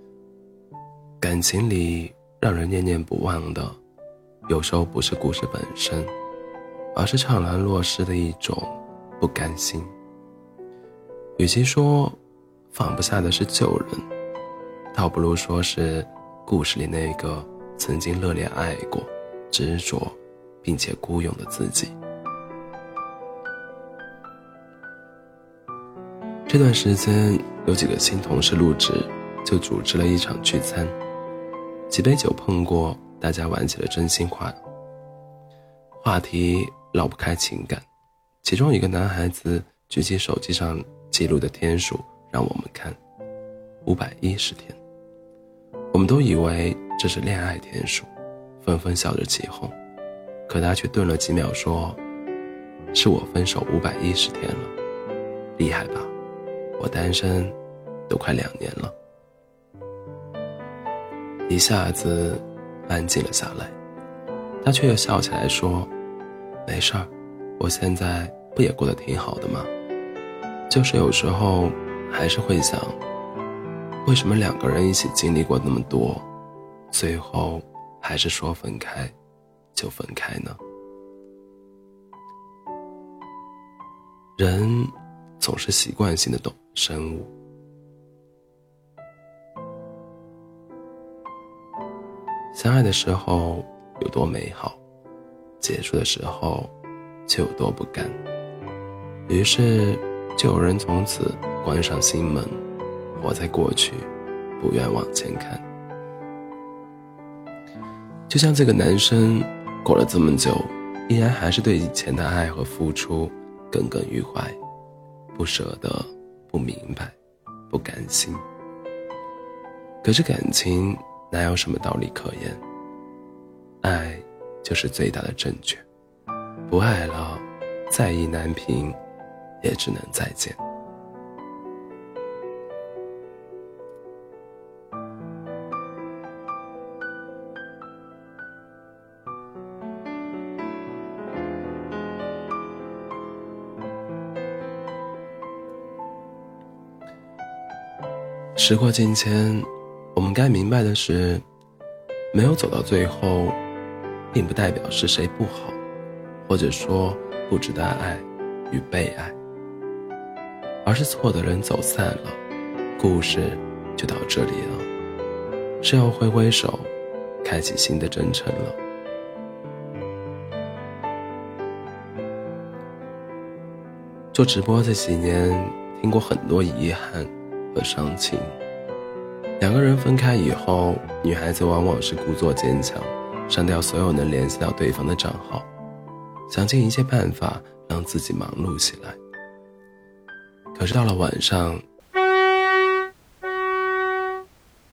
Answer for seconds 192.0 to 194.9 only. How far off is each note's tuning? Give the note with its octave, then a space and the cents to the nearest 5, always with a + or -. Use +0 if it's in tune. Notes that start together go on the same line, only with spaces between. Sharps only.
F#4 +40
F#4 +30